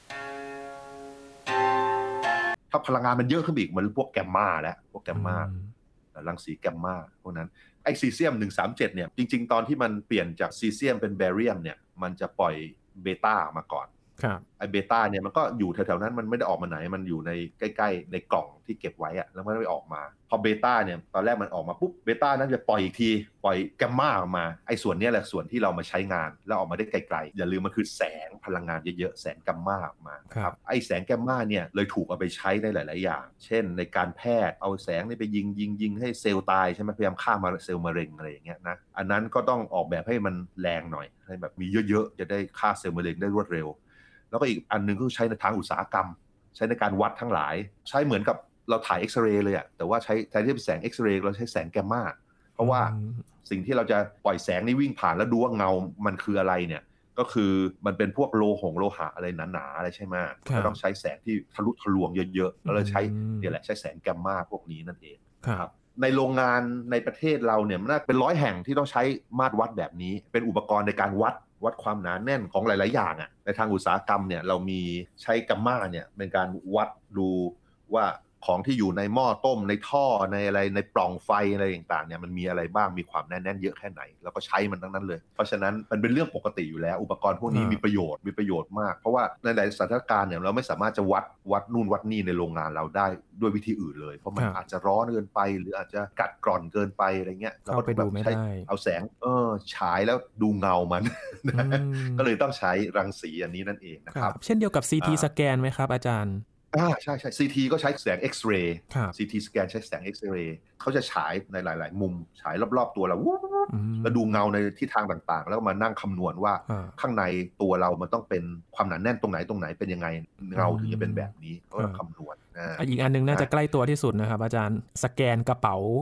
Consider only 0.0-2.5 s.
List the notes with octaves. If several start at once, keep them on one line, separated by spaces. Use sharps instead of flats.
C#3
A2 C4 G4 A5
A3 A#3 F4 G#5